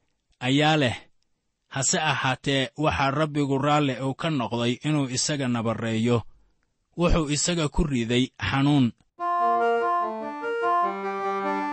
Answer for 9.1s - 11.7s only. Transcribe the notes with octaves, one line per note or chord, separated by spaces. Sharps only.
F4
A#3
A#4
F4
A3
D4
A#4
F4
G3
G4
G3
D4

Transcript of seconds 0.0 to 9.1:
Ayaa leh hase ahaatee waxaa rabbigu raalle uu ka noqday inuu isaga nabarreeyo wuxuu isaga ku riday xanuun